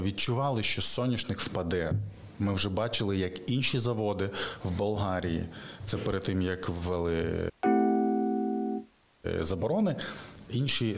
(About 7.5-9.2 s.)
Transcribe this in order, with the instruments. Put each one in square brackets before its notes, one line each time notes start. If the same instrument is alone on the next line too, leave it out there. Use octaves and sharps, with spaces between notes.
[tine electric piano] A3 C4 E4 G4 F#5